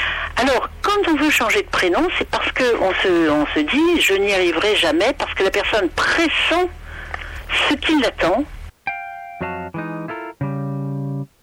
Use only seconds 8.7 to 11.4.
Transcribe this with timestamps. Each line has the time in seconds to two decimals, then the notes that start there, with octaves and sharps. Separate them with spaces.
8.87 F5 G5
9.41 F2 F#3 F#4 D#5 F5 A5
9.74 E3 G#3 D#4
10.08 E4 F4 A4 A#4
10.41 C#3 G3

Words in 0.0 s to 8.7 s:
Alors, quand on veut changer de prénom, c'est parce qu'on se, on se dit, je n'y arriverai jamais, parce que la personne pressent ce qui l'attend